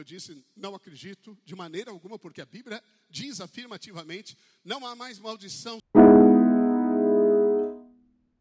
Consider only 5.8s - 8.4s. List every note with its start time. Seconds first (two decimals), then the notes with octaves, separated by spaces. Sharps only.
5.95 G#3 B3 D#4 E4 F#5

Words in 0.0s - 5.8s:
disse, não acredito de maneira alguma, porque a Bíblia diz afirmativamente: não há mais maldição